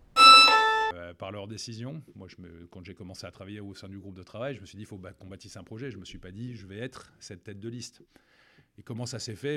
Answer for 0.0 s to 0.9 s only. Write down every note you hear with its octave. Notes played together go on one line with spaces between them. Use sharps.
E6
A4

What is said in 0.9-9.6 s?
par leur décision. Moi, quand j'ai commencé à travailler au sein du groupe de travail, je me suis dit, il faut qu'on bâtisse un projet. Je ne me suis pas dit, je vais être cette tête de liste. Et comment ça s'est fait?